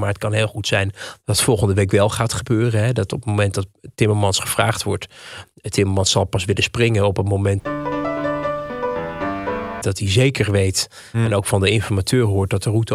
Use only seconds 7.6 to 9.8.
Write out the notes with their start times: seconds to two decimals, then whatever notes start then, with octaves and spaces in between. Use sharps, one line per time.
7.65 D3 D5
7.85 B4
7.92 D4
8.05 E5
8.17 D3
8.24 D5
8.43 D4 D5
8.70 B3
8.83 B4
8.96 E2
9.21 G2 D5
9.47 A3 B4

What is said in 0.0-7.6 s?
Maar het kan heel goed zijn dat volgende week wel gaat gebeuren. Hè? Dat op het moment dat Timmermans gevraagd wordt. Timmermans zal pas willen springen op het moment